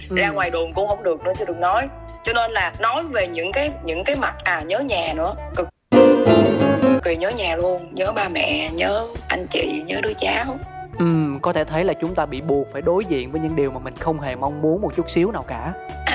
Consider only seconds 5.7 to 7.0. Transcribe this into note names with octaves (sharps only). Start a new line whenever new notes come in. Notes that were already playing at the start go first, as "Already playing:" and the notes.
B3 D4 F4 G#4 A#4 C5
E2 D#3 A3 D4 F4 A5
D#2 C#5
D#3 C#4 C#5
C4 C#4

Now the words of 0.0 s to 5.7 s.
Ừ. ra ngoài đường cũng không được nữa chứ đừng nói. Cho nên là nói về những cái những cái mặt à nhớ nhà nữa cực